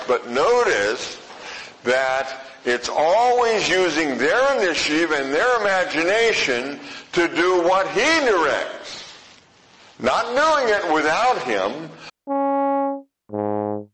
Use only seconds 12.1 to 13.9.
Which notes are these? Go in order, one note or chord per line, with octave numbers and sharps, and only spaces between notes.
C#4
G#2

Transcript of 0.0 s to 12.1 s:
But notice that it's always using their initiative and their imagination to do what He directs. Not doing it without Him,